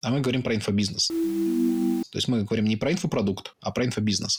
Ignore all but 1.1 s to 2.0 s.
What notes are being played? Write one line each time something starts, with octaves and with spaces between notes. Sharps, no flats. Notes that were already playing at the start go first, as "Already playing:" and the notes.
Already playing: E4
G3
B3
G3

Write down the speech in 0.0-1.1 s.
А мы говорим про инфобизнес.